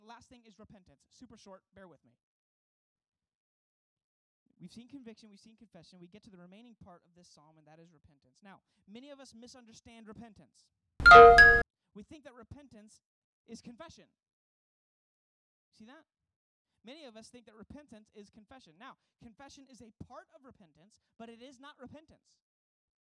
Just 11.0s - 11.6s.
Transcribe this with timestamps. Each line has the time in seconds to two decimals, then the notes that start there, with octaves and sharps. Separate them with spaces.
11.06 F6
11.11 A#4 F5 D#6
11.38 G#6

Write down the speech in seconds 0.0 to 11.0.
Last thing is repentance. Super short, bear with me. We've seen conviction, we've seen confession. We get to the remaining part of this psalm, and that is repentance. Now, many of us misunderstand repentance.